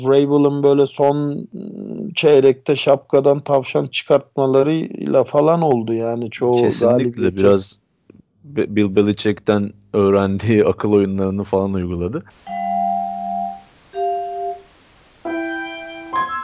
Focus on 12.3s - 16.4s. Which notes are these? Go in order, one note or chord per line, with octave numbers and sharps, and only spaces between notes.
G3 F5 G5
G4 F5
E4 G5
C6 G#6
E6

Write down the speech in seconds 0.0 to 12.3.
Rabel'ın böyle son çeyrekte şapkadan tavşan çıkartmalarıyla falan oldu yani çoğu Kesinlikle biraz Bill Belichick'ten öğrendiği akıl oyunlarını falan uyguladı.